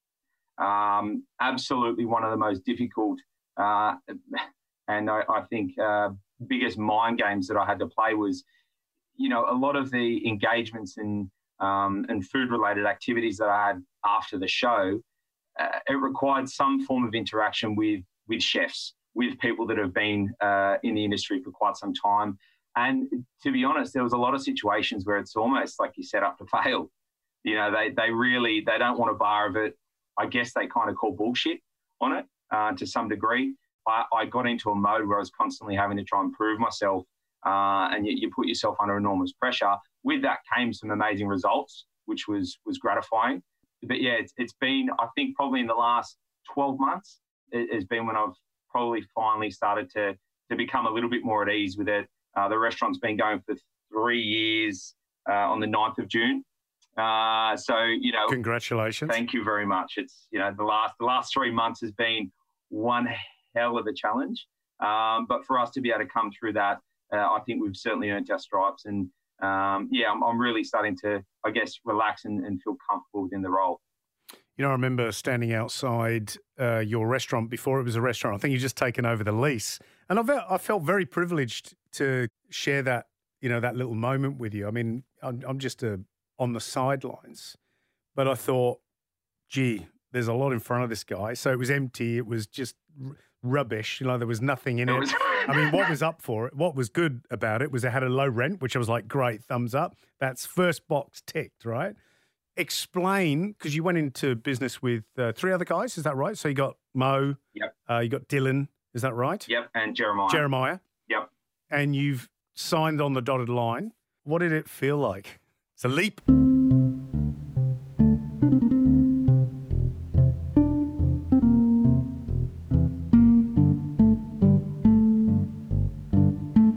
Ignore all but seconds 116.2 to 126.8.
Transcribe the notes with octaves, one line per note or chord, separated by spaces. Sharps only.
D2 C4
C3
D2
C3
D2 A3
C3 D4
C4
A#3
C4
D2
C3
E1
E2 C3
E1 D4
E2 C3
C4
E1 A#3
E2 C3
E1
E2 C3
G1 A#3
G2 D3
G1 A3
G2 D3 G3
G1 A3
G2 D3
G1
G2 D3
A3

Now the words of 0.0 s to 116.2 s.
Um, absolutely, one of the most difficult uh, and I, I think uh, biggest mind games that I had to play was, you know, a lot of the engagements and um, and food related activities that I had after the show, uh, it required some form of interaction with with chefs, with people that have been uh, in the industry for quite some time. And to be honest, there was a lot of situations where it's almost like you set up to fail. You know, they they really they don't want a bar of it. I guess they kind of call bullshit on it uh, to some degree. I, I got into a mode where I was constantly having to try and prove myself uh, and you, you put yourself under enormous pressure. With that came some amazing results, which was was gratifying. But yeah, it's, it's been I think probably in the last 12 months it has been when I've probably finally started to to become a little bit more at ease with it. Uh, the restaurant's been going for three years uh, on the 9th of June. Uh, so you know, congratulations. Thank you very much. It's you know the last the last three months has been one hell of a challenge. Um, but for us to be able to come through that, uh, I think we've certainly earned our stripes. And um, yeah, I'm, I'm, really starting to, I guess, relax and, and, feel comfortable within the role. You know, I remember standing outside uh, your restaurant before it was a restaurant. I think you just taken over the lease, and I felt, I felt very privileged to share that, you know, that little moment with you. I mean, I'm, I'm just a, on the sidelines, but I thought, gee, there's a lot in front of this guy. So it was empty. It was just rubbish. You know, there was nothing in it. I mean, what was up for it? What was good about it was it had a low rent, which I was like, great, thumbs up. That's first box ticked, right? Explain because you went into business with uh, three other guys. Is that right? So you got Mo. Yep. Uh, you got Dylan. Is that right? Yep. And Jeremiah. Jeremiah. Yep. And you've signed on the dotted line. What did it feel like? It's a leap